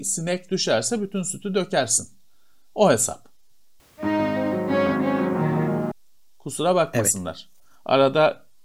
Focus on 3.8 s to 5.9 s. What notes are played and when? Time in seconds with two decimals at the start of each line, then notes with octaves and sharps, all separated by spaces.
4.02 G#2 D#4
4.19 G#1
4.36 C4
4.52 F#3
4.69 G#2 C#4
4.86 G#1
5.02 C4 C#4
5.19 F#3
5.35 A#2 D#3
5.52 A#1
5.68 G#3